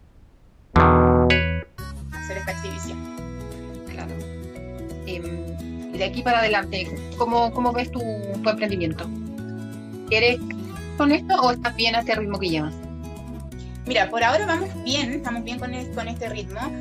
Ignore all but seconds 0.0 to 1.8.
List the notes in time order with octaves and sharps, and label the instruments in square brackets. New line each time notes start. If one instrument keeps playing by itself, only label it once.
[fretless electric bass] E2 [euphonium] B2 [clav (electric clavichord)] D3 D#3
[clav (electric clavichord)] B4 C#5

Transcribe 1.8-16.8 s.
hacer esta exhibición. Claro. Em, de aquí para adelante, ¿cómo, cómo ves tu, tu emprendimiento? ¿Quieres con esto o estás bien a este ritmo que llevas? Mira, por ahora vamos bien, estamos bien con, con este ritmo,